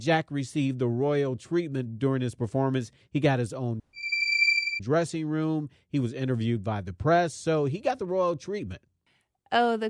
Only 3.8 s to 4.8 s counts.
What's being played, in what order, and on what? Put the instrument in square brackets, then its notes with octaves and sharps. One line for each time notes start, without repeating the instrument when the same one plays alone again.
[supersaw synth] D7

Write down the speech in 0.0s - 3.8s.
Jack received the royal treatment during his performance. He got his own